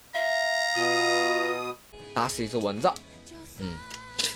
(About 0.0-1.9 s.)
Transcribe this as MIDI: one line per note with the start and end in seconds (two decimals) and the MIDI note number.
0.15 0.64 76
0.15 1.58 77
0.15 1.56 82
0.75 1.70 47
0.75 1.52 65
0.75 1.70 87